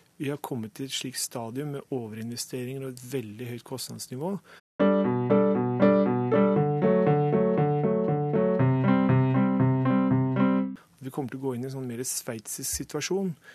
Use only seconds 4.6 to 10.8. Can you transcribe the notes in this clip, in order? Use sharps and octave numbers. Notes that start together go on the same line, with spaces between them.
G3 D4 A4
B2
G3 D4 A4
B2
G3 D4 A4
B2
G3 D4 A4
D3
F#3 A3
D3
F#3 A3
D3
F#3 A3
D3
F#3 A3
C3
G3 C4
C3
G3 C4
C3
G3 C4
C3
G3 C4